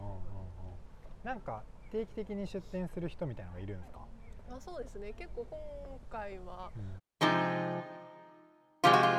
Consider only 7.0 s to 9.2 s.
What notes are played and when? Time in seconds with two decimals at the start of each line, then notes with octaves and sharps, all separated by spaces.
7.21 C3 F3 G#3 D#4
8.84 C3 F3 G#3 F4
8.93 F#4
9.03 F4